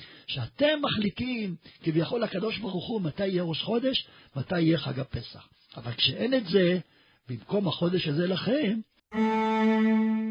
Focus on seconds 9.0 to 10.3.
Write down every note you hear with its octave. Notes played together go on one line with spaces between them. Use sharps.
A3